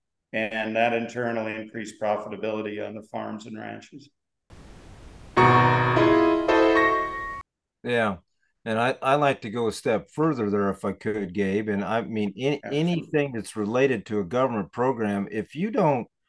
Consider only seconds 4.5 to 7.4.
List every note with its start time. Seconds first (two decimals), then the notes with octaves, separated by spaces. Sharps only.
5.37 G#1 B2 F#4 A#5 C#6
5.96 E4 F4 G#4 D#5
6.48 E4 F#4 A4 C5 D#5 E5
6.76 C#6 A#6